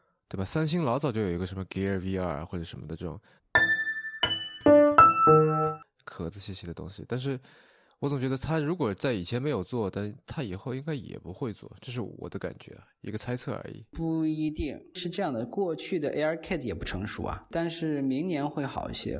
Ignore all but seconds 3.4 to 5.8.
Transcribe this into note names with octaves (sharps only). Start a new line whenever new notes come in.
A6
F#7
D4
E6
D#3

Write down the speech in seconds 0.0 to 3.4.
对吧？三星老早就有一个什么 Gear VR 或者什么的这种